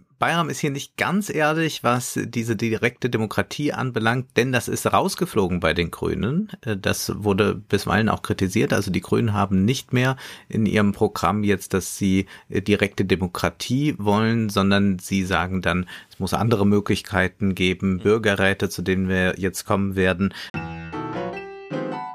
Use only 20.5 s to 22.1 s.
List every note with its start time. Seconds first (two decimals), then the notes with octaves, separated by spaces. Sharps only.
20.54 E2 E3 E7
20.92 B2 D#3 E4 A4
21.13 A#1 F#3 F4 B4 C#5
21.33 G4 E7
21.70 D#3 F3 G#3 B3 C4 G4
21.92 F#5 A5 B5